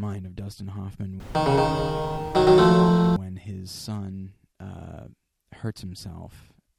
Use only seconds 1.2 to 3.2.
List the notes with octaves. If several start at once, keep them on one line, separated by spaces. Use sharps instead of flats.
D#3
C#3
D#3
D#3 F#3
D#3 F#3
F3 A3